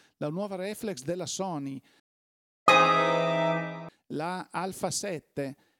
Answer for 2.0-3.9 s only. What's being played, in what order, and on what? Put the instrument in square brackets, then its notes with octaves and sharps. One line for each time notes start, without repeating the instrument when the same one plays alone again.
[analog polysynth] E3 D#4 D6 [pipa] C4 G#4 [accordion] E5 [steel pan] D#6